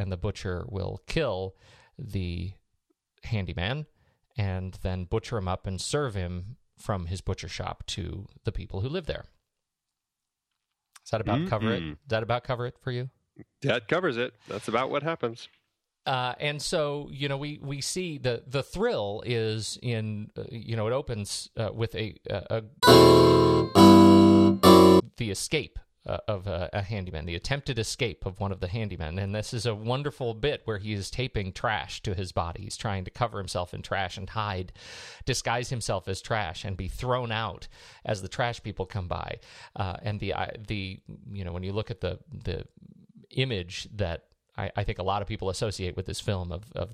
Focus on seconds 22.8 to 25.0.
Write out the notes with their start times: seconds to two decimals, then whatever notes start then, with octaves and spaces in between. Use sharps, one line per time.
22.83 B4
22.87 E2 B2 A3 C4 E4 C5
23.76 G2 E3 B3 E4
24.64 F#2 F#3 C4 E4 D5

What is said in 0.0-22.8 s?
and the butcher will kill the handyman and then butcher him up and serve him from his butcher shop to the people who live there. Is that about cover it? Does that about cover it for you? That covers it. That's about what happens. Uh, and so you know we we see the the thrill is in uh, you know it opens uh, with a, a, a